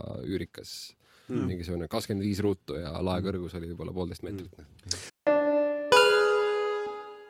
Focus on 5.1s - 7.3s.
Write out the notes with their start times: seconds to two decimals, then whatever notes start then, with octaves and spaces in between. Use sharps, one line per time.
5.27 D4
5.92 G#4 B4 F6